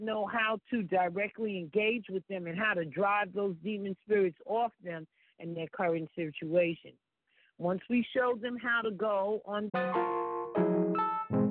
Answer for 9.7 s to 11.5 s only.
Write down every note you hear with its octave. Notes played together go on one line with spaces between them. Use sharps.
F#3 C5 F#5 D#6 A6
F4 A#4 A5 C6 C#6
F3 F#3 E4 G#4 D#5
A5 E6
G#2 B2 E3 G#3 C4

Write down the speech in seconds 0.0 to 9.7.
know how to directly engage with them and how to drive those demon spirits off them in their current situation. Once we showed them how to go on